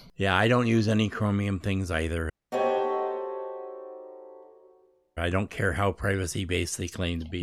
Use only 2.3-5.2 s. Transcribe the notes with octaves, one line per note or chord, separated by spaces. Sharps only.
D#4 F#4 G4 A4 C5 C#5